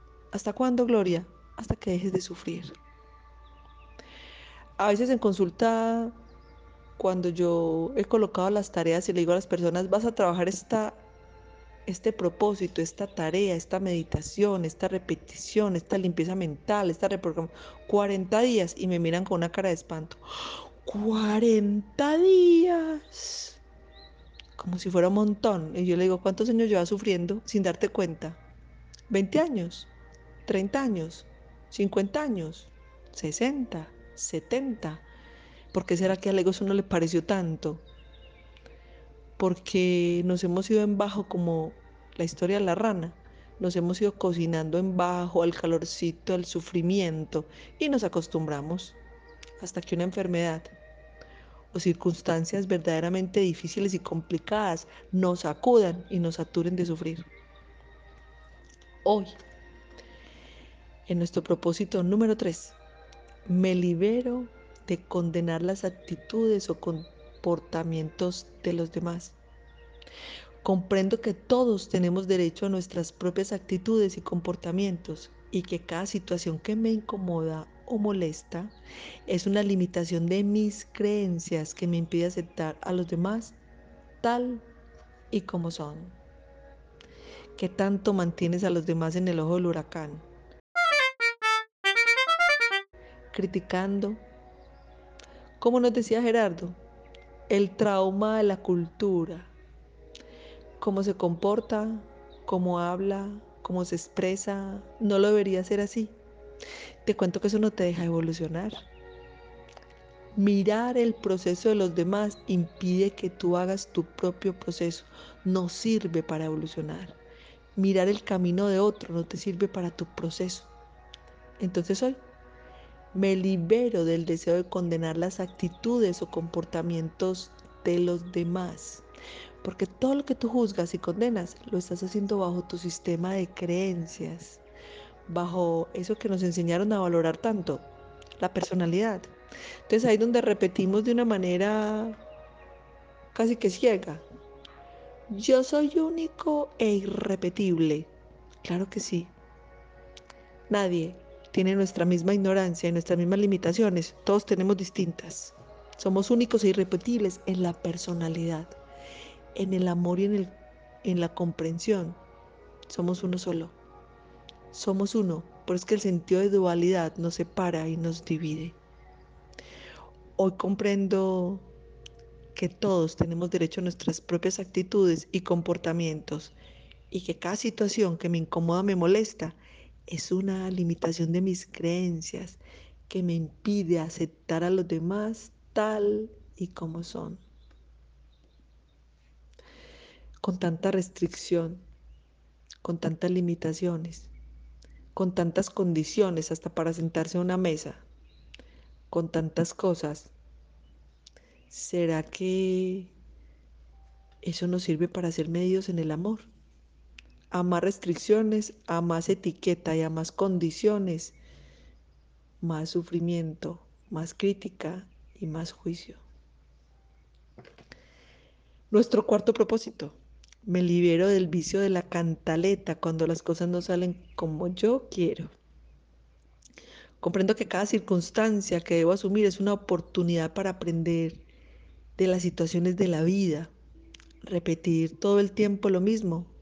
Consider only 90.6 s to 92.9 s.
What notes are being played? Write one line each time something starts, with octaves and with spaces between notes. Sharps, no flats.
F5
E5
D5
C5
A#4
A4
G4
A#4
A#4
C5
E5
F5
D5
A#4
G4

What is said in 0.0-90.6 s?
¿Hasta cuándo, Gloria? Hasta que dejes de sufrir. A veces en consulta cuando yo he colocado las tareas y le digo a las personas, vas a trabajar esta, este propósito, esta tarea, esta meditación, esta repetición, esta limpieza mental, esta reprogramación, 40 días y me miran con una cara de espanto. 40 días. Como si fuera un montón. Y yo le digo, ¿cuántos años llevas sufriendo sin darte cuenta? ¿20 años? ¿30 años? ¿50 años? ¿60? ¿70? ¿Por qué será que a no le pareció tanto? Porque nos hemos ido en bajo como la historia de la rana. Nos hemos ido cocinando en bajo al calorcito, al sufrimiento y nos acostumbramos hasta que una enfermedad o circunstancias verdaderamente difíciles y complicadas nos acudan y nos saturen de sufrir. Hoy, en nuestro propósito número 3, me libero de condenar las actitudes o comportamientos de los demás. Comprendo que todos tenemos derecho a nuestras propias actitudes y comportamientos y que cada situación que me incomoda o molesta es una limitación de mis creencias que me impide aceptar a los demás tal y como son. ¿Qué tanto mantienes a los demás en el ojo del huracán?